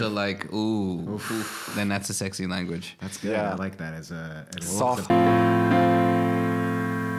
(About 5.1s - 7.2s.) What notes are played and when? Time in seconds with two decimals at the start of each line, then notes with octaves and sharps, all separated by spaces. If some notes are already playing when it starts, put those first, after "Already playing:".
Already playing: A2 F3 C4 F4
5.26 A2
5.71 F3 C4 F4